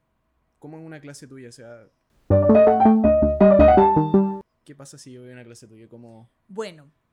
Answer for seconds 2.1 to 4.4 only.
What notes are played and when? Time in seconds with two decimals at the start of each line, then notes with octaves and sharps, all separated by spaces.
2.30 G2 D5
2.42 D5
2.49 A3
2.55 D#5
2.67 A3 F#5
2.80 G5
2.85 A3
3.04 D2 D#5
3.22 D2
3.40 G3 D#5
3.50 D5
3.59 D2 D#5
3.68 F#5
3.77 G3 A5
3.96 D#3
4.14 G3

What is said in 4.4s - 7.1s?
¿qué pasa si yo voy a una clase tuya? ¿Cómo... Bueno,